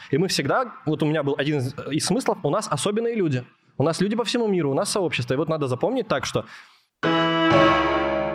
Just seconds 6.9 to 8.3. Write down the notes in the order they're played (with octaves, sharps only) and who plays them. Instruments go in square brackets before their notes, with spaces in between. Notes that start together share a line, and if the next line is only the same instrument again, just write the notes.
[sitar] E3 [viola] E4 [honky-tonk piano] F#6
[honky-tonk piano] C#2 C#5 [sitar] D#3